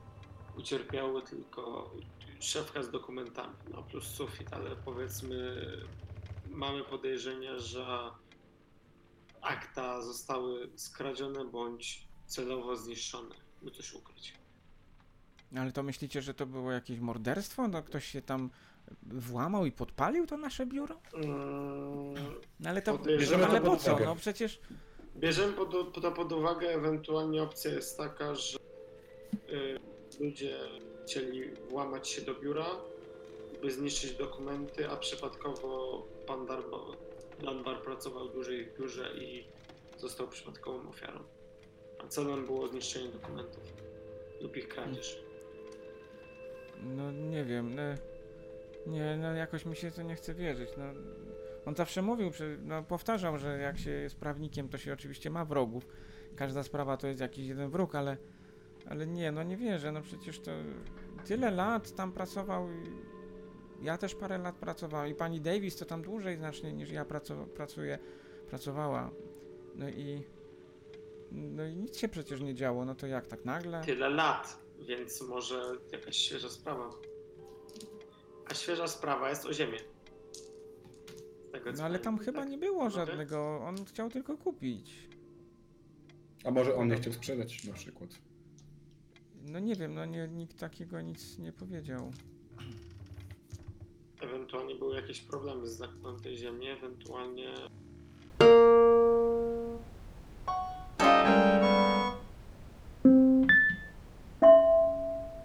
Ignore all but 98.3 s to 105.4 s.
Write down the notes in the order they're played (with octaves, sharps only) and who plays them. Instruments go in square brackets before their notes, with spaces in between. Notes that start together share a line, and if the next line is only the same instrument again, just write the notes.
[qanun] A#3
[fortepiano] F#5 C#6
[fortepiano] G3 C#4 [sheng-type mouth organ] D#4 G4 D#5 [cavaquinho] F4 A4
[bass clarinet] G3 [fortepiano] G#3 C#4 A#4 [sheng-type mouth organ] G5
[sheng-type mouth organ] B3 C#6
[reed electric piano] C4
A6
[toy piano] C#4 E5 G5 C6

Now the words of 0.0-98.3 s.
ucierpiały tylko szafka z dokumentami, no plus sufit, ale powiedzmy mamy podejrzenia, że akta zostały skradzione bądź celowo zniszczone, by coś ukryć. Ale to myślicie, że to było jakieś morderstwo? No ktoś się tam włamał i podpalił to nasze biuro? Mm, No ale to, Podejrzewam, ale to po pod co? uwagę. No przecież Bierzemy pod, to pod uwagę, ewentualnie opcja jest taka, że y, ludzie chcieli włamać się do biura, by zniszczyć dokumenty, a przypadkowo pan Darbo, Dunbar pracował dłużej w biurze i został przypadkową ofiarą. A celem było zniszczenie dokumentów lub ich kradzież. No nie wiem, no, nie, no jakoś mi się to nie chce wierzyć. No, on zawsze mówił, no, powtarzał, że jak się jest prawnikiem, to się oczywiście ma wrogów. Każda sprawa to jest jakiś jeden wróg, ale, ale nie, no nie wierzę. No przecież to tyle lat tam pracował. I ja też parę lat pracowałem i pani Davis to tam dłużej znacznie niż ja pracu, pracuję, pracowała. No i no i nic się przecież nie działo. No to jak tak nagle? Tyle lat, więc może jakaś świeża sprawa. A świeża sprawa jest o ziemię. No ale tam pamiętam, chyba tak? nie było Mogę? żadnego. On chciał tylko kupić. A może on nie chciał sprzedać na przykład. No nie wiem, no nie, nikt takiego nic nie powiedział. Ewentualnie były jakieś problemy z zakupem tej ziemi, ewentualnie